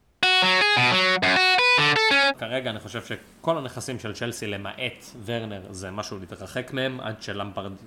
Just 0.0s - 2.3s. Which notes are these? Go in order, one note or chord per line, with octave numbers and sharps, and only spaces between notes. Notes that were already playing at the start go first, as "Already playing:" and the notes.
F#4
F#3
G#4
B2
F#3
F#2
F#4
B4
D3
A4
C#4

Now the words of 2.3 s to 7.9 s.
כרגע אני חושב שכל הנכסים של צ'לסי, למעט ורנר, זה משהו להתרחק מהם, עד שלמפרד